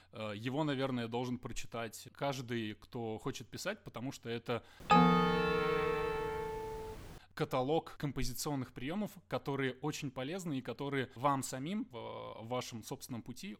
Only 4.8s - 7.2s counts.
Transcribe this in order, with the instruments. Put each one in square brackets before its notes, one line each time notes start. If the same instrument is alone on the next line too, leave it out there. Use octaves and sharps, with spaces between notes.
[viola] D#3 [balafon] F3 B3 [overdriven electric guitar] A4 [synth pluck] G#5 D#6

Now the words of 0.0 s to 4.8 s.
э, его, наверное, должен прочитать каждый, кто хочет писать, потому что это